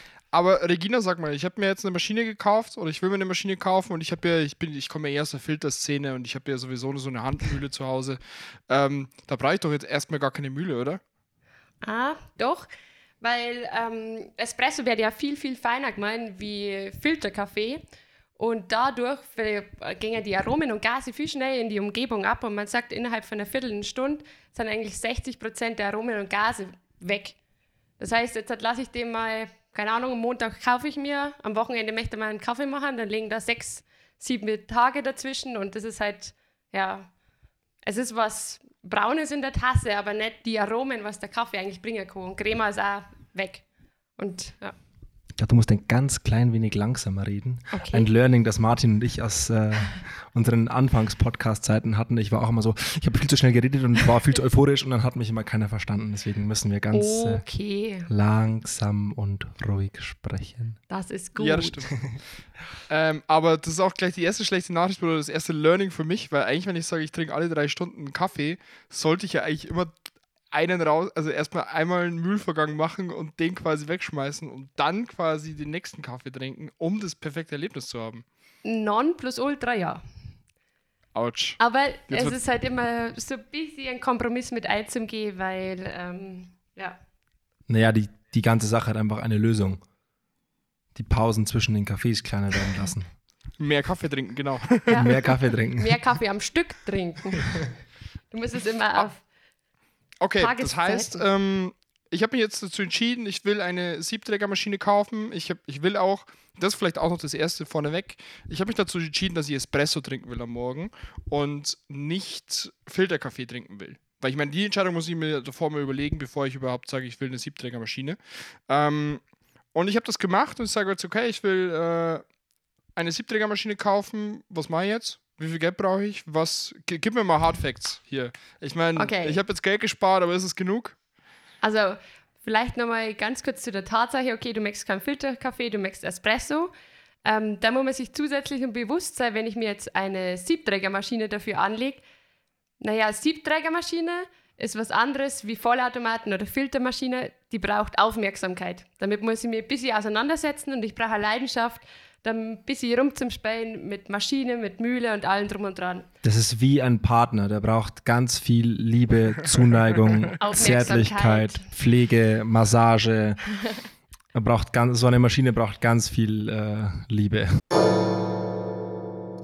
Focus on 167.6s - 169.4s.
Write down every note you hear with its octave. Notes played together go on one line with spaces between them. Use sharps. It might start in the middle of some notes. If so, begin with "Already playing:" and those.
B1 A2 C#3 F3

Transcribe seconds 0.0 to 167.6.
Aber Regina, sag mal, ich habe mir jetzt eine Maschine gekauft oder ich will mir eine Maschine kaufen und ich habe ja, ich bin, ich komme ja eher aus der Filterszene und ich habe ja sowieso so eine Handmühle zu Hause. Ähm, da brauche ich doch jetzt erstmal gar keine Mühle, oder? Ah, doch. Weil ähm, Espresso wird ja viel, viel feiner gemeint wie Filterkaffee. Und dadurch äh, gingen die Aromen und Gase viel schneller in die Umgebung ab. Und man sagt, innerhalb von einer Viertelstunde sind eigentlich 60 Prozent der Aromen und Gase weg. Das heißt, jetzt lasse ich den mal, keine Ahnung, am Montag kaufe ich mir, am Wochenende möchte man einen Kaffee machen, dann liegen da sechs, sieben Tage dazwischen und das ist halt, ja, es ist was Braunes in der Tasse, aber nicht die Aromen, was der Kaffee eigentlich bringen kann. Und Crema ist auch weg. Und ja. Ich glaube, du musst ein ganz klein wenig langsamer reden. Okay. Ein Learning, das Martin und ich aus äh, unseren Anfangs-Podcast-Zeiten hatten. Ich war auch immer so, ich habe viel zu schnell geredet und war viel zu euphorisch und dann hat mich immer keiner verstanden. Deswegen müssen wir ganz äh, Okay, langsam und ruhig sprechen. das ist gut. Ja, das stimmt. ähm, aber das ist auch gleich die erste schlechte Nachricht oder das erste Learning für mich, weil eigentlich, wenn ich sage, ich trinke alle drei Stunden Kaffee, sollte ich ja eigentlich immer einen raus, also erstmal einmal einen Mühlvorgang machen und den quasi wegschmeißen und dann quasi den nächsten Kaffee trinken, um das perfekte Erlebnis zu haben. Non plus Ultra, ja. Autsch. Aber Jetzt es ist halt immer so ein bisschen ein Kompromiss mit einzugehen, weil, ähm, ja. Naja, die, die ganze Sache hat einfach eine Lösung. Die Pausen zwischen den Cafés kleiner werden lassen. Mehr Kaffee trinken, genau. ja. Mehr Kaffee trinken. Mehr Kaffee am Stück trinken. Du musst es immer auf. Okay, das heißt, ähm, ich habe mich jetzt dazu entschieden, ich will eine Siebträgermaschine kaufen. Ich, hab, ich will auch, das ist vielleicht auch noch das erste vorneweg, ich habe mich dazu entschieden, dass ich Espresso trinken will am Morgen und nicht Filterkaffee trinken will. Weil ich meine, die Entscheidung muss ich mir davor mal überlegen, bevor ich überhaupt sage, ich will eine Siebträgermaschine. Ähm, und ich habe das gemacht und ich sage jetzt, okay, ich will äh, eine Siebträgermaschine kaufen. Was mache ich jetzt? Wie viel Geld brauche ich? Was? Gib mir mal Hard Facts hier. Ich meine, Okay. ich habe jetzt Geld gespart, aber ist es genug? Also, vielleicht nochmal ganz kurz zu der Tatsache: okay, du möchtest keinen Filterkaffee, du möchtest Espresso. Ähm, da muss man sich zusätzlich und bewusst sein, wenn ich mir jetzt eine Siebträgermaschine dafür anlege. Naja, Siebträgermaschine ist was anderes wie Vollautomaten oder Filtermaschine, die braucht Aufmerksamkeit. Damit muss ich mich ein bisschen auseinandersetzen und ich brauche Leidenschaft, dann ein bisschen rumzuspielen mit Maschine, mit Mühle und allem drum und dran. Das ist wie ein Partner, der braucht ganz viel Liebe, Zuneigung, Zärtlichkeit, Pflege, Massage. Er braucht ganz, so eine Maschine braucht ganz viel äh, Liebe.